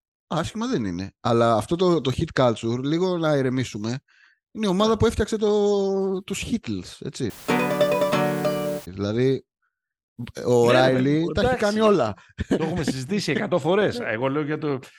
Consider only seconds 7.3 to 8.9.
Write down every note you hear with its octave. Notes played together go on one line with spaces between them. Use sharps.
D3 F#3 B3 A#4
B4
D5
D5
B4
D5
D3 F#3 A#3 D5
D5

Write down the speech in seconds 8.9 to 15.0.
Δηλαδή, ο Ράιλι τα έχει κάνει όλα. Το έχουμε συζητήσει εκατό φορές. Εγώ λέω για, το,